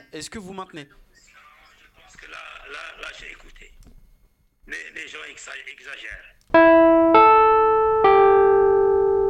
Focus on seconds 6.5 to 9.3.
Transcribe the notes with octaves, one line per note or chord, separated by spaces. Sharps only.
E4
A4
G4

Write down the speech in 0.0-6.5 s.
Est-ce que vous maintenez? Je pense que là, là, là j'ai écouté. Les, les gens exa- exagèrent,